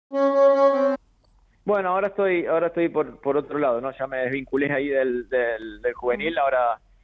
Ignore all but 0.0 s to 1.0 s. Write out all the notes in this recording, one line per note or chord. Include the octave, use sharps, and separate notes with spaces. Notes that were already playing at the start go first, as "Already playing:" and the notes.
C#4
C#4
C#4
C4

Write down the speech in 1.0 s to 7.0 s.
Bueno, ahora estoy, ahora estoy por, por otro lado, ¿no? Ya me desvinculé ahí del, del, juvenil, ahora,